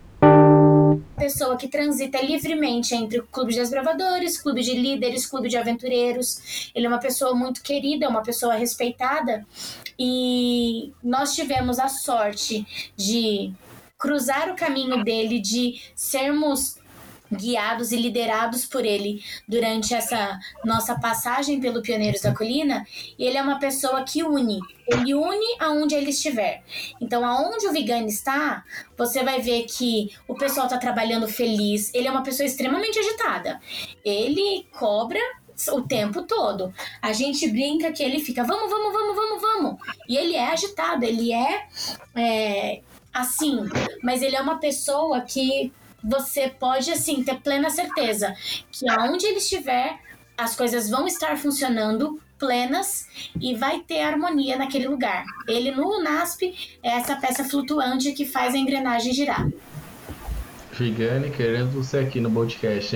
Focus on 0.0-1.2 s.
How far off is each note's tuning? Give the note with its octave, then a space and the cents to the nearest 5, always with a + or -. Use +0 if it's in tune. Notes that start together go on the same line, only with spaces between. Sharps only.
D#3 -40 D4 +15 G4 +0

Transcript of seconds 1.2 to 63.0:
pessoa que transita livremente entre o Clube de Desbravadores, Clube de Líderes, Clube de Aventureiros. Ele é uma pessoa muito querida, uma pessoa respeitada. E nós tivemos a sorte de cruzar o caminho dele, de sermos guiados e liderados por ele durante essa nossa passagem pelo Pioneiros da Colina, ele é uma pessoa que une. Ele une aonde ele estiver. Então, aonde o Vigani está, você vai ver que o pessoal está trabalhando feliz. Ele é uma pessoa extremamente agitada. Ele cobra o tempo todo. A gente brinca que ele fica, vamos, vamos, vamos, vamos, vamos. E ele é agitado, ele é, é assim, mas ele é uma pessoa que você pode, assim, ter plena certeza que aonde ele estiver, as coisas vão estar funcionando plenas e vai ter harmonia naquele lugar. Ele no NASP é essa peça flutuante que faz a engrenagem girar. Vigane querendo você aqui no podcast,